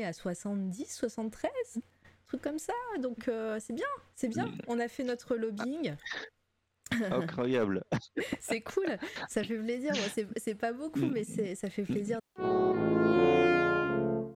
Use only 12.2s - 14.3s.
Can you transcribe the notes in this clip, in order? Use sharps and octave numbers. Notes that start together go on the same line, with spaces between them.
B1 A2 G#3 F#4
A1 A2 G#3 F4
F2 D3 F#3
F2 D3 G#3
C#2 C#3 F3 A3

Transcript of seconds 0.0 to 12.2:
à 70, 73 truc comme ça donc c'est bien c'est bien on a fait notre lobbying Incroyable. c'est cool, ça fait plaisir. C'est- pas beaucoup, mais ça fait plaisir